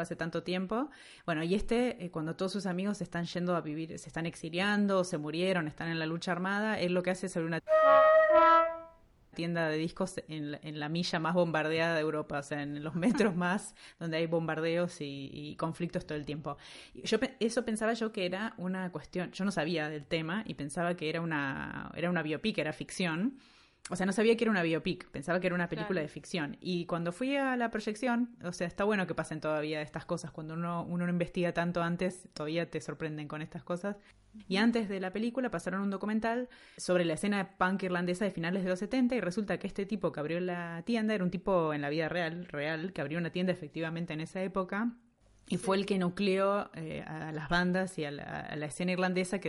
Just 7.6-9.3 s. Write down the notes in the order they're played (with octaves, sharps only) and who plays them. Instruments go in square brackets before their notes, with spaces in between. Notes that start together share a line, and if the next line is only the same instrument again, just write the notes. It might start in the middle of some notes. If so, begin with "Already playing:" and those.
[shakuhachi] D#5
[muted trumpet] C#4
E4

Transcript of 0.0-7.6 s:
hace tanto tiempo. Bueno, y este, eh, cuando todos sus amigos se están yendo a vivir, se están exiliando, se murieron, están en la lucha armada, él lo que hace es abrir una